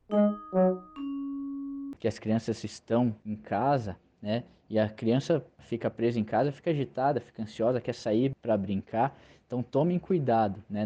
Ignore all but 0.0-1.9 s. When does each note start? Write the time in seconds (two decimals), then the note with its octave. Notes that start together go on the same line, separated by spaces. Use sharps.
0.11 G#3 D#4
0.53 F#3
0.96 C#4